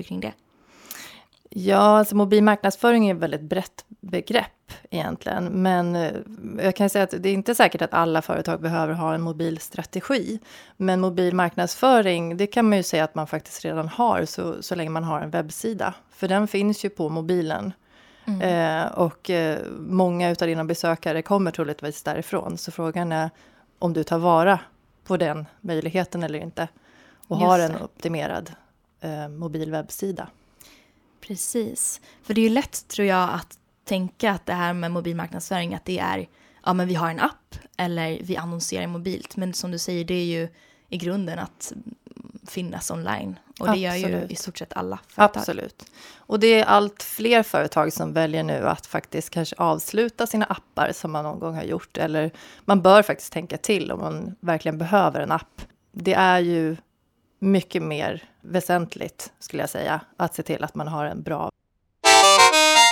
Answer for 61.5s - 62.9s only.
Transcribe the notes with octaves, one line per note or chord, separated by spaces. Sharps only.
E4 G4 A4
G3 D5
F#4 A#4 C5
D#4
F5 A#5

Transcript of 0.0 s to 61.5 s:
kring det? Ja, alltså mobil marknadsföring är ett väldigt brett begrepp egentligen. Men eh, jag kan säga att det är inte säkert att alla företag behöver ha en mobilstrategi. Men mobil marknadsföring, det kan man ju säga att man faktiskt redan har så, så länge man har en webbsida. För den finns ju på mobilen. Eh, och eh, många utav dina besökare kommer troligtvis därifrån. Så frågan är om du tar vara på den möjligheten eller inte. Och har Just en det. optimerad eh, mobil webbsida. Precis. För det är ju lätt, tror jag, att tänka att det här med mobilmarknadsföring, att det är, ja men vi har en app eller vi annonserar mobilt. Men som du säger, det är ju i grunden att finnas online. Och det gör ju Absolut. i stort sett alla företag. Absolut. Och det är allt fler företag som väljer nu att faktiskt kanske avsluta sina appar som man någon gång har gjort. Eller man bör faktiskt tänka till om man verkligen behöver en app. Det är ju mycket mer väsentligt, skulle jag säga, att se till att man har en bra